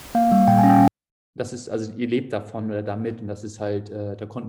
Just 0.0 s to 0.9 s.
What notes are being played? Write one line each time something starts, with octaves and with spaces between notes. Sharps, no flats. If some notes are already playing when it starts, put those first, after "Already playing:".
A#3 F5
G3
A#2 G5
G#5
C#4
G5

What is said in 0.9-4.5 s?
das ist, also ihr lebt davon oder damit und das ist halt, äh, da konnten